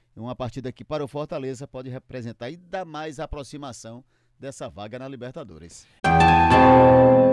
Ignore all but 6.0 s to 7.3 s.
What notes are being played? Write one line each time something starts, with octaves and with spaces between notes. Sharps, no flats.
E2 G5
A5
G#5
B2 G#3 C4 A5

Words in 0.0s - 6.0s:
uma partida que para o Fortaleza pode representar ainda mais a aproximação dessa vaga na Libertadores.